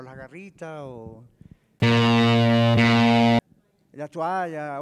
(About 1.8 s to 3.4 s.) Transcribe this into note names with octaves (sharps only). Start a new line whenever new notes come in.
A#2
A#2